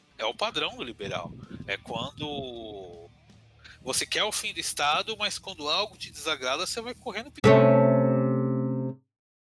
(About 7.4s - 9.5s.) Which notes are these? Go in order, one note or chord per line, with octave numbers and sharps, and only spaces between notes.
C3 A3 C#4